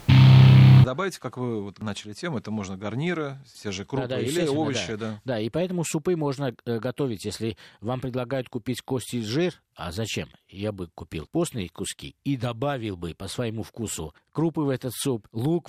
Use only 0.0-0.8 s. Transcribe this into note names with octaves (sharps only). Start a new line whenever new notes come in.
G2 C3